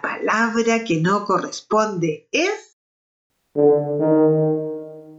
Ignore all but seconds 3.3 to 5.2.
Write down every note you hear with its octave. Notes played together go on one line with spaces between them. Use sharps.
D3
D#3